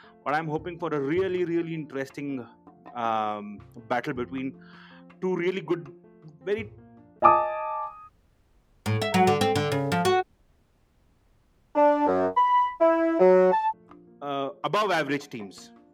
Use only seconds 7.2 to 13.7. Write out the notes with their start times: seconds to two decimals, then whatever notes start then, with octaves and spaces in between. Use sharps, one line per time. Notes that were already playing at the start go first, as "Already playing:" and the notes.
7.22 D#5 G#5 A5 D6 D#6
8.86 A2
9.02 E5
9.14 F#3
9.27 D3
9.41 C4
9.56 D3
9.72 C#3
9.92 F3
10.05 F#4
11.76 D4
12.07 F#2
12.37 B5
12.80 E4
13.20 F#3
13.52 A5